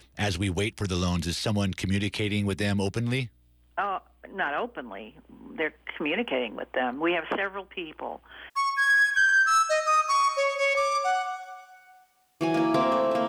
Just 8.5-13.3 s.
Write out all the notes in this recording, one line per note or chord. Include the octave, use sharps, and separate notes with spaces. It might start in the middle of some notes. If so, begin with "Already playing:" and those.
C#6
G#6
G6
E6
D#5
D#6
C#6
C#5
C#5
D6
F#5
E3 F#3 G#5
A#3 E4
A#3 C4 E5 D6
A3
A#3 E5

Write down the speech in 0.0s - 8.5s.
as we wait for the loans? Is someone communicating with them openly? Oh, not openly. They're communicating with them. We have several people